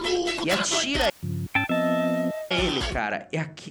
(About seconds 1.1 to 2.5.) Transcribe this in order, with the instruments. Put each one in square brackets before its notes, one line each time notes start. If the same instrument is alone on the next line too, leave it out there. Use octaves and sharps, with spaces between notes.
[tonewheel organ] G2 C#3 F3
[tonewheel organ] G#2 C#4 E6 [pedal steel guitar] G5 A5
[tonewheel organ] F3 B3 C4 [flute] D#5 [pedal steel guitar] E5 A5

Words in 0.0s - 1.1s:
E atira